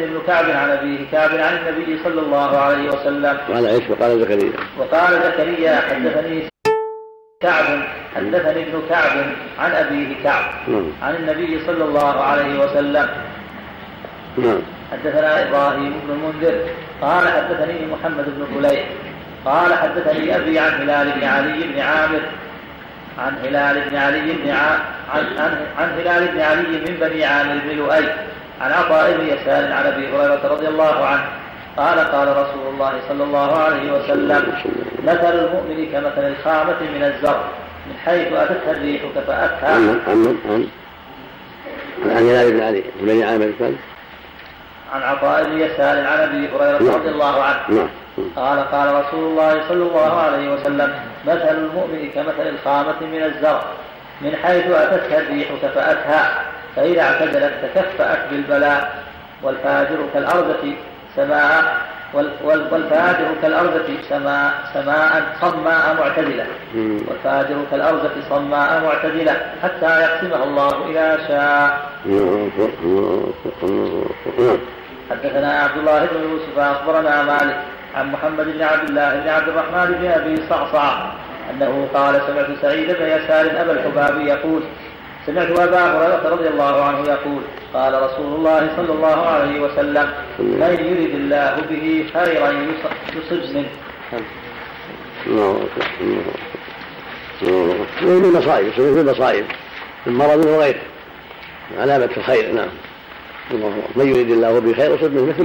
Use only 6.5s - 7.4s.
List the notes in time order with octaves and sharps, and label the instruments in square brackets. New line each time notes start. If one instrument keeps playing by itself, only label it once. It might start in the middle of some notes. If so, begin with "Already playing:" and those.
[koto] A4